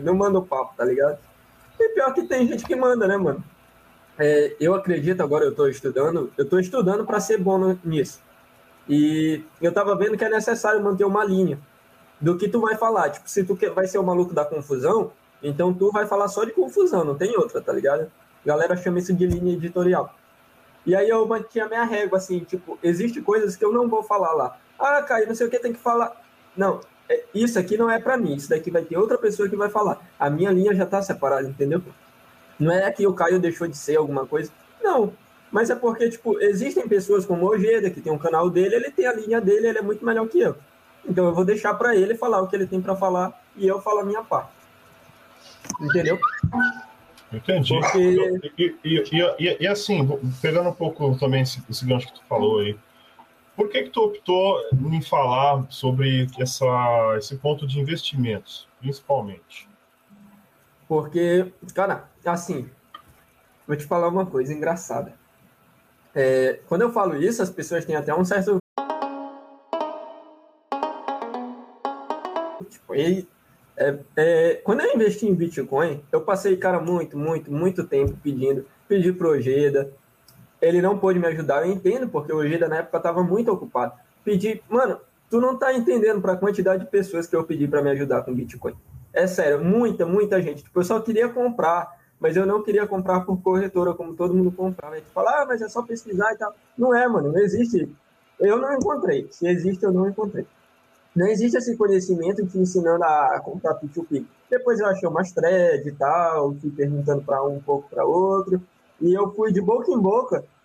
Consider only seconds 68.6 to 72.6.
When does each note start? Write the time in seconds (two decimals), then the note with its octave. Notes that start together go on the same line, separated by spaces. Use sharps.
68.78 C#4
68.90 D#4
69.02 C#4
69.73 E4
69.81 D#4
70.72 C#4
70.83 D#4
71.08 C#4
71.22 A#3
71.34 B3
71.85 C#4
72.10 D#4
72.25 F#4
72.36 E4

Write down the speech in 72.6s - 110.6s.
Tipo, é, é, quando eu investi em Bitcoin, eu passei, cara, muito, muito, muito tempo pedindo. Pedi pro Ojeda, ele não pôde me ajudar, eu entendo, porque o Gida na época estava muito ocupado. Pedi, mano, tu não tá entendendo para a quantidade de pessoas que eu pedi para me ajudar com Bitcoin. É sério, muita, muita gente. Tipo, eu só queria comprar, mas eu não queria comprar por corretora, como todo mundo comprava. Tipo, fala, ah, mas é só pesquisar e tal. Não é, mano, não existe. Eu não encontrei. Se existe, eu não encontrei. Não existe esse conhecimento te ensinando a comprar P2P. Depois eu achei umas thread e tal, fui perguntando para um pouco para outro. E eu fui de boca em boca,